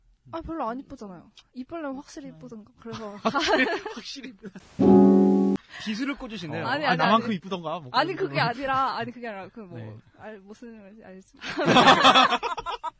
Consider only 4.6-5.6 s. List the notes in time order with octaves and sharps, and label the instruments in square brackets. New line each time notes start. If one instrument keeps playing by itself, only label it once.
[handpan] G3 C4 C#4 E4 F#4 G#4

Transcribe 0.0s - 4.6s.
아 별로 안 이쁘잖아요. 이쁘려면 확실히 이쁘던가. 그래서 확실히